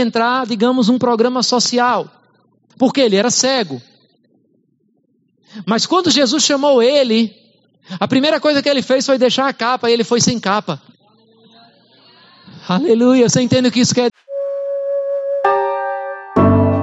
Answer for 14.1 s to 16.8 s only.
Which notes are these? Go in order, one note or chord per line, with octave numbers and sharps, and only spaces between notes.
C#5
G4 A5 A#5
G1 A3 C#4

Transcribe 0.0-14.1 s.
entrar, digamos, um programa social. Porque ele era cego. Mas quando Jesus chamou ele, a primeira coisa que ele fez foi deixar a capa e ele foi sem capa. Aleluia, você entende o que isso quer